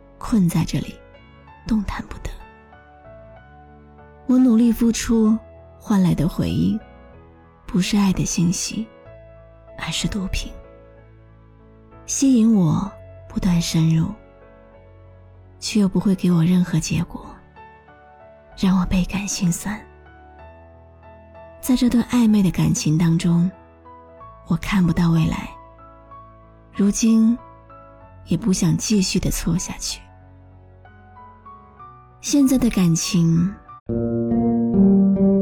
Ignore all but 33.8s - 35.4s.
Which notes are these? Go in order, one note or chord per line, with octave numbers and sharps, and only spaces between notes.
A#2
A#3
G3
G3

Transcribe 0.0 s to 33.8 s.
困在这里，动弹不得。我努力付出换来的回应。不是爱的信息，而是毒品，吸引我不断深入，却又不会给我任何结果，让我倍感心酸。在这段暧昧的感情当中，我看不到未来，如今也不想继续的错下去。现在的感情